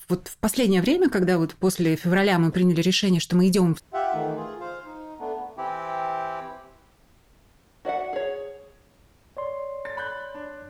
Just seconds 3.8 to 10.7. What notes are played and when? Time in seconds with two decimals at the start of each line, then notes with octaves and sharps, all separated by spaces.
3.94 F4 G4 E5 F#5
4.14 D#3 E3 A3 D#4
4.36 F4 G#4
4.60 C5 F5
4.86 D#4
5.20 A3 B3 D4
5.57 E3 C4 E4 G4
7.85 F#4 D5 E5 F#5
8.13 G#4 C#5
9.37 C#5 D5 C6
9.85 A6
9.97 B5 F#6 G6
10.34 D4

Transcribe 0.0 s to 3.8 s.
Вот в последнее время, когда вот после февраля мы приняли решение, что мы идем в